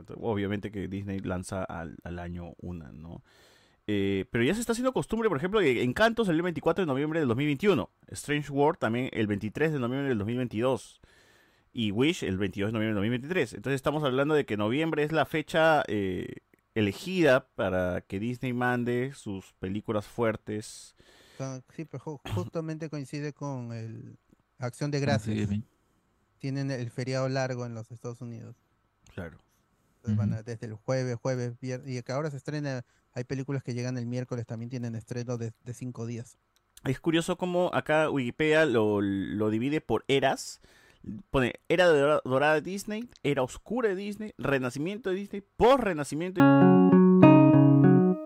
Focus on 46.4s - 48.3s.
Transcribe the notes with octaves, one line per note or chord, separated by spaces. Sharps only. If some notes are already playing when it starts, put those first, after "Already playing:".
Already playing: C#3 C#4
F#3
F#3
C#3 D#4
C#3
F#3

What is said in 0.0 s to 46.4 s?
Entonces, obviamente que Disney lanza al, al año una, ¿no? Eh, pero ya se está haciendo costumbre, por ejemplo, que Encanto salió el 24 de noviembre del 2021, Strange World también el 23 de noviembre del 2022 y Wish el 22 de noviembre del 2023. Entonces estamos hablando de que noviembre es la fecha eh, elegida para que Disney mande sus películas fuertes. Son- Sí, pero ju- justamente coincide con el Acción de Gracias. Tienen el feriado largo en los Estados Unidos. Claro. Entonces van a- desde el jueves, jueves, viernes. Y que ahora se estrena. Hay películas que llegan el miércoles, también tienen estreno de, de cinco días. Es curioso cómo acá Wikipedia lo, lo divide por eras. Pone era dora- dorada de Disney, era oscura de Disney, renacimiento de Disney, post renacimiento